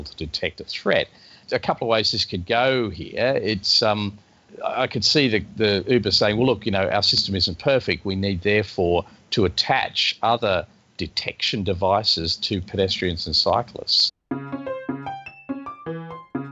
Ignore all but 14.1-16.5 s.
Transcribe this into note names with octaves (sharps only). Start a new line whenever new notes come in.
C#3
C#4
C5
C#3
G5
E7
C#4
D6
E3
C6
C#3